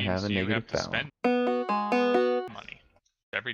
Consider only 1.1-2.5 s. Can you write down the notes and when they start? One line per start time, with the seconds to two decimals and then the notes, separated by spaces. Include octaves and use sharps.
1.24 B3
1.47 F#4
1.69 G#3
1.92 B3
2.14 F#4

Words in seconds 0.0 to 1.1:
have a you negative have to balance? spend